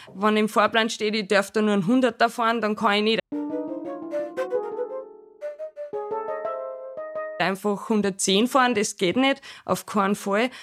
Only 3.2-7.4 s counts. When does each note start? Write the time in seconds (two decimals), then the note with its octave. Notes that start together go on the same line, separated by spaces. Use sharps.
3.32 D4 A#4
3.50 D#4 B4
3.68 E4 C5
3.85 F4 C#5
4.02 E4
4.11 D5
4.19 F4
4.36 F#4 C5
4.50 B4
4.54 G#4
4.62 A#4
4.72 A4 B4
4.89 C5
5.41 D5
5.58 D#5
5.76 D5
5.93 G#4 C#5
6.10 A4 C#5
6.27 C#5 D#5
6.45 C5 E5
6.97 D#5
7.15 D#5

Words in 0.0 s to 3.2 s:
wenn im Fahrplan steht, ich darf da nur ein 100er fahren, dann kann ich nicht